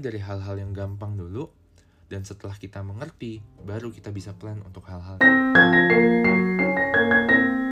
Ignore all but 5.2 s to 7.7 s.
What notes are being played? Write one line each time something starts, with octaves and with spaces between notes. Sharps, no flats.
C4 A#6
F3 G#6
A#6
A#3 C7
F#3 C7
C#4 C7
A#6
A#3 G#6
G#6
C4 A#6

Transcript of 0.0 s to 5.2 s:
dari hal-hal yang gampang dulu dan setelah kita mengerti baru kita bisa plan untuk hal-hal